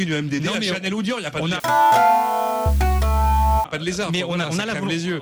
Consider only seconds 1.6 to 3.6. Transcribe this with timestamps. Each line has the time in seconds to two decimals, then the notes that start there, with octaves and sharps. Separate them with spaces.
1.64 D4 E4
1.92 A3 B3 F5
2.66 C#2
2.81 F#4
3.02 A3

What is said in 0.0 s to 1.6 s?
une MDD Non, à mais Chanel ou Dior, il y a pas, de- y a